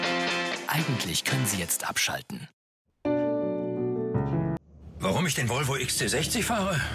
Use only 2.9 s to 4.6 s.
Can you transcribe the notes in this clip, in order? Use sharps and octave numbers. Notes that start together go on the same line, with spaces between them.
B2 D4 D5
A3
F#3
B2
B2
A3
C#2
E3